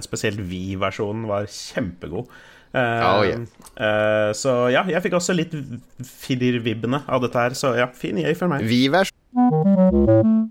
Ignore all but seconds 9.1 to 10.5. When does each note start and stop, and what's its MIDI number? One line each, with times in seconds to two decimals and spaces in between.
9.35 9.50 59
9.50 9.61 51
9.64 9.74 55
9.76 9.87 54
9.91 10.06 37
10.07 10.22 45
10.23 10.42 57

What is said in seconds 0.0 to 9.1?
Spesielt Vi-versjonen var kjempegod. Uh, oh, yeah. uh, så ja, jeg fikk også litt Fidir-vibbene av dette her, så ja, fin yay for meg.